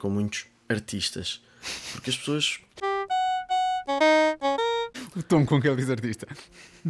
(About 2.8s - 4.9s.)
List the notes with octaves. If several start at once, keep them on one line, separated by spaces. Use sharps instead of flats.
G4
F#5
F#5
C#4
D#4
C#4
A#4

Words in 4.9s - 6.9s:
O tom com que ele diz artista.